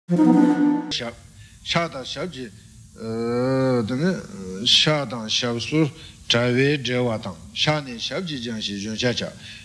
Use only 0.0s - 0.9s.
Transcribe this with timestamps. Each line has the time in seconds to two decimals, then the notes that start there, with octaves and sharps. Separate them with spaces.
0.09 F3
0.17 D#4
0.25 B3
0.33 D4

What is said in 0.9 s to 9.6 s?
sha dang shab sur chawe drewa dang sha ne shab ji jang shi yun cha cha